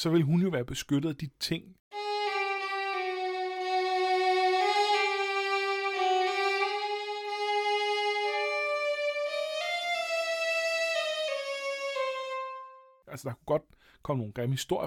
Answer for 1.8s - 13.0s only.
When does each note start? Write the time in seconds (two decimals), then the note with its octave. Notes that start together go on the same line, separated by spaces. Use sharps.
1.93 G#4
2.27 G4
2.60 G4
2.93 F#4
3.60 F#4
4.60 G#4
4.94 G4
5.94 F#4
6.27 G4
6.60 G#4
7.27 G#4
8.27 D5
9.28 D#5
9.61 F5
9.95 E5
10.95 D#5
11.28 C#5
11.95 C5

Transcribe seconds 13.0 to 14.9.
Altså, der kunne godt komme nogle grimme historier